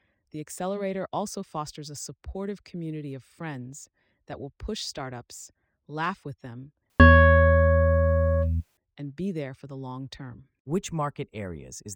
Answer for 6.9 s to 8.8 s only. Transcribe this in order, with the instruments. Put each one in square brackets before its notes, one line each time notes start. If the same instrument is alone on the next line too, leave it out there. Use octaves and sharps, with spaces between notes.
[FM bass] E2 [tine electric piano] C#5